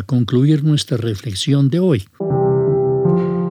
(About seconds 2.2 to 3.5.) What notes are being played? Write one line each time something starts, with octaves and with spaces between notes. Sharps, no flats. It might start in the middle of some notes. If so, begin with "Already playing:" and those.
Already playing: E3 G3
C3
C3
F3